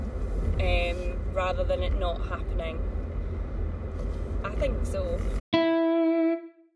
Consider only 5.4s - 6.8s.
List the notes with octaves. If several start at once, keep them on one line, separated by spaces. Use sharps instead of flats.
E4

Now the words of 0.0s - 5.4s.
um, rather than it not happening? I think so.